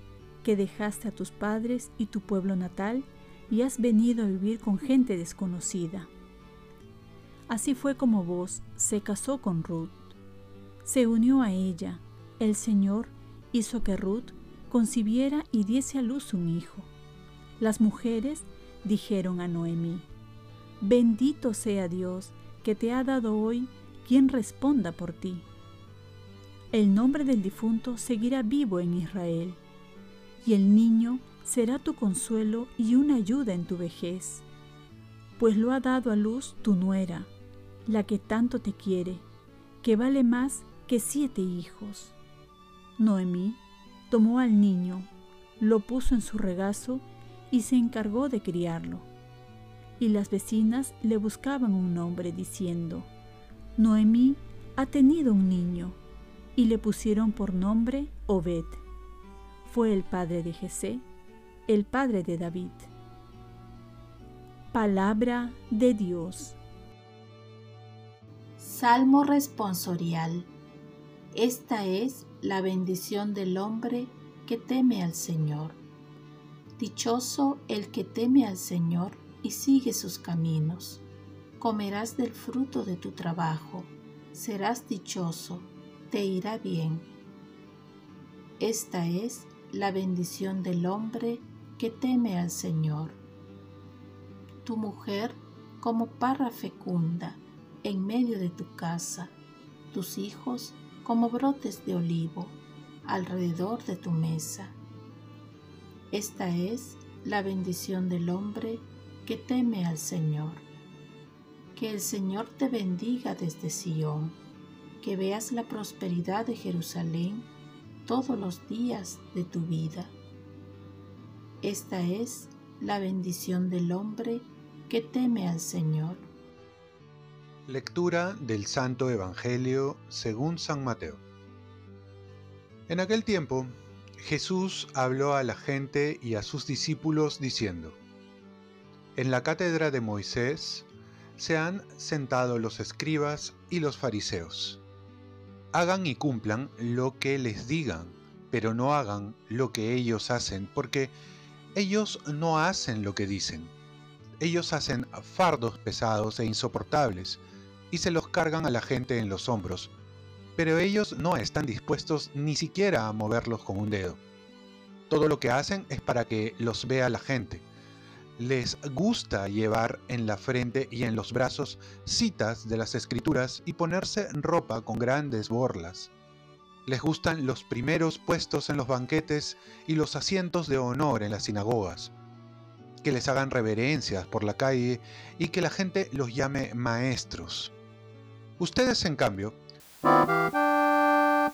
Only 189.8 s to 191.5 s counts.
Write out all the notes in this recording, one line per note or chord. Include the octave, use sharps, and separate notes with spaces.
D#3 B3 C4 E4 F4 D5
E3 G4 F5
D4 G5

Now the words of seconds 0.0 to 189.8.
que dejaste a tus padres y tu pueblo natal y has venido a vivir con gente desconocida Así fue como vos se casó con Ruth. Se unió a ella. El Señor hizo que Ruth concibiera y diese a luz un hijo. Las mujeres dijeron a Noemí, Bendito sea Dios que te ha dado hoy quien responda por ti. El nombre del difunto seguirá vivo en Israel, y el niño será tu consuelo y una ayuda en tu vejez, pues lo ha dado a luz tu nuera, la que tanto te quiere, que vale más que siete hijos. Noemí tomó al niño, lo puso en su regazo y se encargó de criarlo. Y las vecinas le buscaban un nombre diciendo, Noemí ha tenido un niño, y le pusieron por nombre Obed. Fue el padre de Jesé, el padre de David. Palabra de Dios. Salmo responsorial. Esta es la bendición del hombre que teme al Señor. Dichoso el que teme al Señor y sigue sus caminos. Comerás del fruto de tu trabajo, serás dichoso, te irá bien. Esta es la bendición del hombre que teme al Señor. Tu mujer como parra fecunda, en medio de tu casa, tus hijos como brotes de olivo alrededor de tu mesa. Esta es la bendición del hombre que teme al Señor. Que el Señor te bendiga desde Sión, que veas la prosperidad de Jerusalén todos los días de tu vida. Esta es la bendición del hombre que teme al Señor. Lectura del Santo Evangelio según San Mateo. En aquel tiempo, Jesús habló a la gente y a sus discípulos diciendo, En la cátedra de Moisés se han sentado los escribas y los fariseos. Hagan y cumplan lo que les digan, pero no hagan lo que ellos hacen, porque ellos no hacen lo que dicen. Ellos hacen fardos pesados e insoportables, y se los cargan a la gente en los hombros, pero ellos no están dispuestos ni siquiera a moverlos con un dedo. Todo lo que hacen es para que los vea la gente. Les gusta llevar en la frente y en los brazos citas de las escrituras y ponerse ropa con grandes borlas. Les gustan los primeros puestos en los banquetes y los asientos de honor en las sinagogas. Que les hagan reverencias por la calle y que la gente los llame maestros. Ustedes, en cambio,